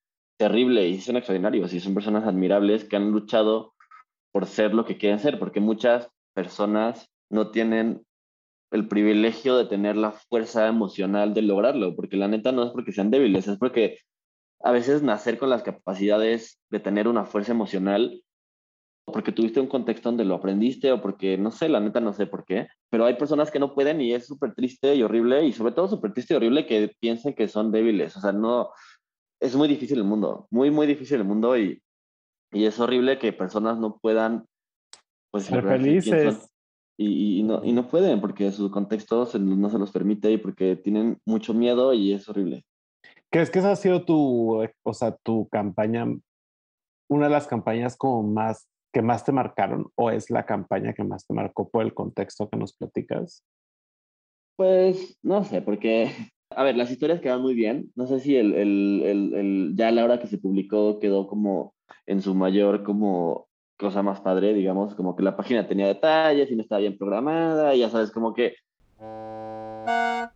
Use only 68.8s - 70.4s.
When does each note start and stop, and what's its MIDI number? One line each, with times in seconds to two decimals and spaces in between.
68.99 69.86 45
69.87 70.24 58
69.87 70.20 77
69.87 70.20 78
69.87 70.24 90